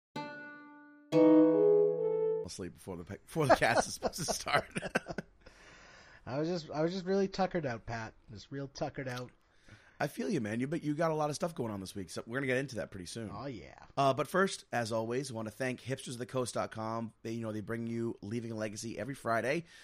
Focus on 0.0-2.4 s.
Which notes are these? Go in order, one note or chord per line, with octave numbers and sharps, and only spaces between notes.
D4
E3 D#4 C#6
G#4
A4